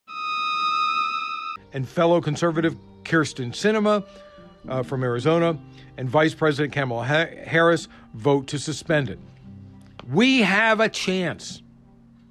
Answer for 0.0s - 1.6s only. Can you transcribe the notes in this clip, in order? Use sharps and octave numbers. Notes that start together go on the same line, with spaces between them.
D#6 E6